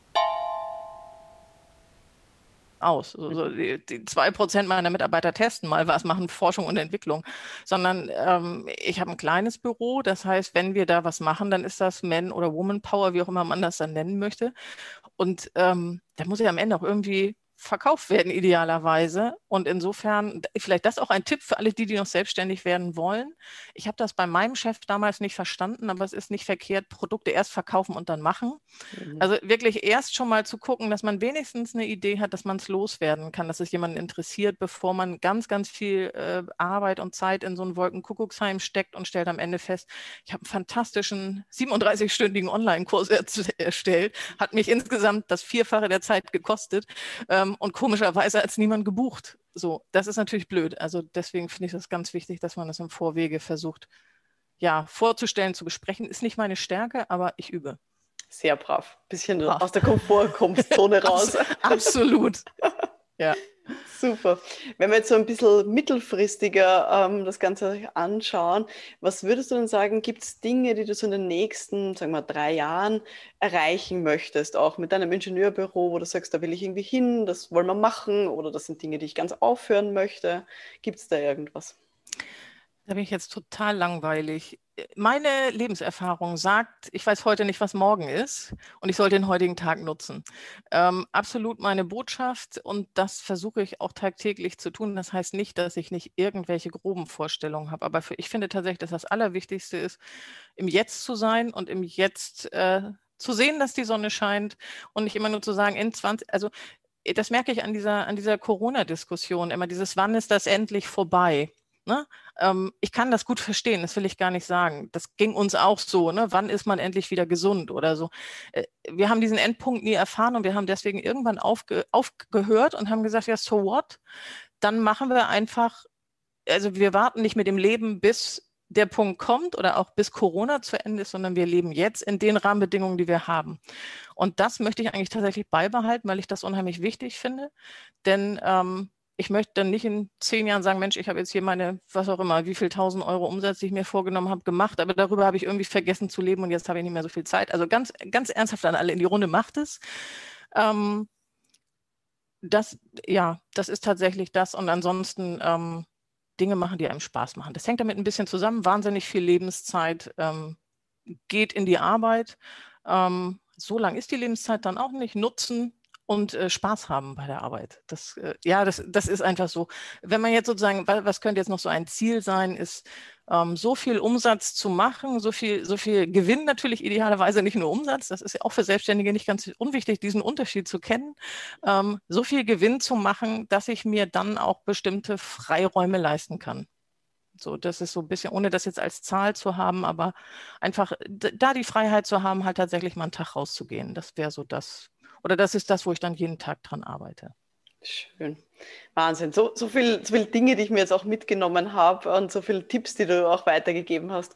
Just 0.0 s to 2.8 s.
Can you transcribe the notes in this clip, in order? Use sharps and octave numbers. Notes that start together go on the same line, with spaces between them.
E5 F5 G#5 A5 C6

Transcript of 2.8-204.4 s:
aus. Also die, die zwei Prozent meiner Mitarbeiter testen mal was, machen Forschung und Entwicklung. Sondern ähm, ich habe ein kleines Büro. Das heißt, wenn wir da was machen, dann ist das Man- oder Woman Power, wie auch immer man das dann nennen möchte. Und ähm, da muss ich am Ende auch irgendwie verkauft werden, idealerweise. Und insofern, vielleicht das auch ein Tipp für alle die, die noch selbstständig werden wollen. Ich habe das bei meinem Chef damals nicht verstanden, aber es ist nicht verkehrt, Produkte erst verkaufen und dann machen. Mhm. Also wirklich erst schon mal zu gucken, dass man wenigstens eine Idee hat, dass man es loswerden kann, dass es jemanden interessiert, bevor man ganz, ganz viel äh, Arbeit und Zeit in so einen Wolkenkuckucksheim steckt und stellt am Ende fest, ich habe einen fantastischen 37-stündigen Online-Kurs erstellt, hat mich insgesamt das Vierfache der Zeit gekostet. Ähm, ähm, und komischerweise hat es niemand gebucht. So, das ist natürlich blöd. Also deswegen finde ich das ganz wichtig, dass man das im Vorwege versucht, ja, vorzustellen, zu besprechen. Ist nicht meine Stärke, aber ich übe. Sehr brav. Bisschen brav. aus der Komfortzone raus. Absolut. ja. Super. Wenn wir jetzt so ein bisschen mittelfristiger ähm, das Ganze anschauen, was würdest du denn sagen, gibt es Dinge, die du so in den nächsten, sagen wir, drei Jahren erreichen möchtest, auch mit deinem Ingenieurbüro, wo du sagst, da will ich irgendwie hin, das wollen wir machen oder das sind Dinge, die ich ganz aufhören möchte. Gibt es da irgendwas? Da bin ich jetzt total langweilig meine Lebenserfahrung sagt, ich weiß heute nicht, was morgen ist und ich soll den heutigen Tag nutzen. Ähm, absolut meine Botschaft und das versuche ich auch tagtäglich zu tun. Das heißt nicht, dass ich nicht irgendwelche groben Vorstellungen habe, aber für, ich finde tatsächlich, dass das Allerwichtigste ist, im Jetzt zu sein und im Jetzt äh, zu sehen, dass die Sonne scheint und nicht immer nur zu sagen, in 20, also das merke ich an dieser, an dieser Corona-Diskussion immer, dieses, wann ist das endlich vorbei? Ne? Ähm, ich kann das gut verstehen, das will ich gar nicht sagen. Das ging uns auch so. Ne? Wann ist man endlich wieder gesund oder so? Äh, wir haben diesen Endpunkt nie erfahren und wir haben deswegen irgendwann aufge aufgehört und haben gesagt, ja, so what? Dann machen wir einfach, also wir warten nicht mit dem Leben, bis der Punkt kommt oder auch bis Corona zu Ende ist, sondern wir leben jetzt in den Rahmenbedingungen, die wir haben. Und das möchte ich eigentlich tatsächlich beibehalten, weil ich das unheimlich wichtig finde. Denn ähm, ich möchte dann nicht in zehn Jahren sagen, Mensch, ich habe jetzt hier meine, was auch immer, wie viel tausend Euro Umsatz, die ich mir vorgenommen habe, gemacht, aber darüber habe ich irgendwie vergessen zu leben und jetzt habe ich nicht mehr so viel Zeit. Also ganz, ganz ernsthaft an alle in die Runde macht es. Ähm, das, ja, das ist tatsächlich das. Und ansonsten ähm, Dinge machen, die einem Spaß machen. Das hängt damit ein bisschen zusammen. Wahnsinnig viel Lebenszeit ähm, geht in die Arbeit. Ähm, so lang ist die Lebenszeit dann auch nicht. Nutzen und äh, Spaß haben bei der Arbeit. Das, äh, ja, das, das ist einfach so. Wenn man jetzt sozusagen, was könnte jetzt noch so ein Ziel sein, ist, ähm, so viel Umsatz zu machen, so viel, so viel Gewinn natürlich idealerweise nicht nur Umsatz, das ist ja auch für Selbstständige nicht ganz unwichtig, diesen Unterschied zu kennen, ähm, so viel Gewinn zu machen, dass ich mir dann auch bestimmte Freiräume leisten kann. So, das ist so ein bisschen, ohne das jetzt als Zahl zu haben, aber einfach da die Freiheit zu haben, halt tatsächlich mal einen Tag rauszugehen. Das wäre so das, oder das ist das, wo ich dann jeden Tag dran arbeite. Schön. Wahnsinn. So, so viel, so viel Dinge, die ich mir jetzt auch mitgenommen habe und so viele Tipps, die du auch weitergegeben hast.